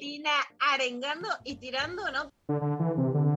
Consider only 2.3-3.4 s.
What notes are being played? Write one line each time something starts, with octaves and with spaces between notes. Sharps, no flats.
D3
D3
E3
C3
D3